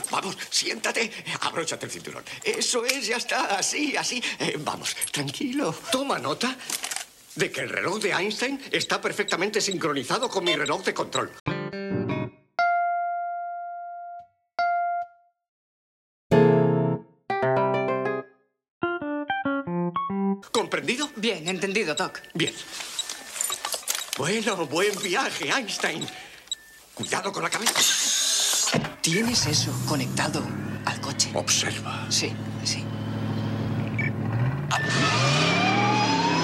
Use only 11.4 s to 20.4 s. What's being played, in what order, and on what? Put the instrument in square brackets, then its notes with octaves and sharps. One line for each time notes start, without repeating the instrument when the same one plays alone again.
[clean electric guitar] D3 F3 G3
G3
[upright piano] B1 G2 A#2
[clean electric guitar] C#3 D#4
[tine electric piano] F5
F5
[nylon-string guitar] C3 E3 A#3 G#4 A4
[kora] G4
C3
G3
D5
C5
G#4
[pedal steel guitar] F4
D4
G5
C#4
F3
C#6
G3